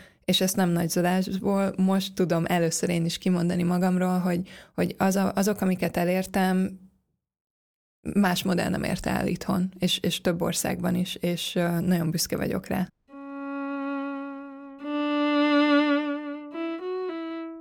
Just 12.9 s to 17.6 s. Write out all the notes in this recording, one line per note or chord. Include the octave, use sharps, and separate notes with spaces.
C#4
D4
E4
F#4
E4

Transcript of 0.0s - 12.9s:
és ezt nem nagy zodásból, most tudom először én is kimondani magamról, hogy, hogy az a, azok, amiket elértem, más modell nem érte el itthon, és, és több országban is, és nagyon büszke vagyok rá.